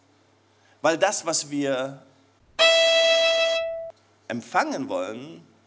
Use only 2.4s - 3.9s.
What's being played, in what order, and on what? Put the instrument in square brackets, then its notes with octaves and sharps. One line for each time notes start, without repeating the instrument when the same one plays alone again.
[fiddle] E5 E6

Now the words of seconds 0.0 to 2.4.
Weil das, was wir